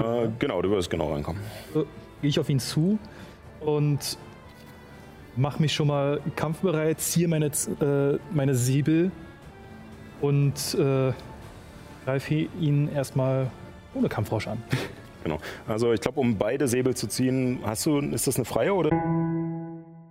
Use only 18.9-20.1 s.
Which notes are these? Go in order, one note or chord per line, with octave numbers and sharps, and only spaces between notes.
E3